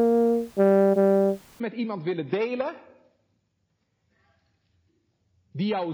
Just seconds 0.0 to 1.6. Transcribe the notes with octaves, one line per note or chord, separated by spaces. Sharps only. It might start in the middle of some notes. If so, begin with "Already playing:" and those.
Already playing: A#3
G3
G3